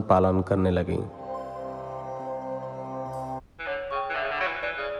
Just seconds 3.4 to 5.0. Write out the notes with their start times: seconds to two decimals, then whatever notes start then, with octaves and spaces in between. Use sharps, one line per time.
3.59 E3
3.66 D3 C#5
3.91 C#3 C#6
3.95 G5
4.10 E3
4.15 D3 E5
4.23 C#3
4.31 D3
4.38 F#3 B5
4.43 E3 F#6
4.63 E3 D5
4.77 C#3